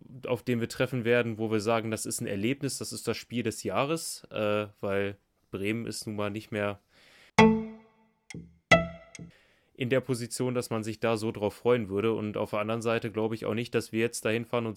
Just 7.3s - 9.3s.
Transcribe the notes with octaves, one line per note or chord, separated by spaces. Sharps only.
A3
E5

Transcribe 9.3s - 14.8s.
in der Position, dass man sich da so drauf freuen würde. Und auf der anderen Seite glaube ich auch nicht, dass wir jetzt dahin fahren und